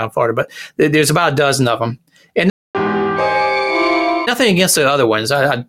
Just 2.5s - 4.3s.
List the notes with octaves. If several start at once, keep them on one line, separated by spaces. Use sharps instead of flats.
E2 G#2 G4
C5 D#5 G#5 D6 C#7
E4 F4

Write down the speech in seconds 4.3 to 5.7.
nothing against the other ones. I, I